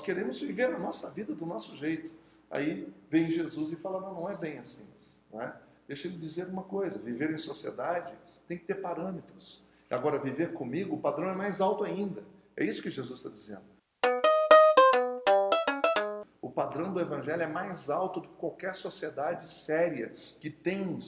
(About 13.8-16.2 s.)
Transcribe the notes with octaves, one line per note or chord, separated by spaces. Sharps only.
B3
D#5
D#5
C5
B3
G3
E5
C#4
E5
G#3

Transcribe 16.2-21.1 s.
O padrão do Evangelho é mais alto do que qualquer sociedade séria que tem os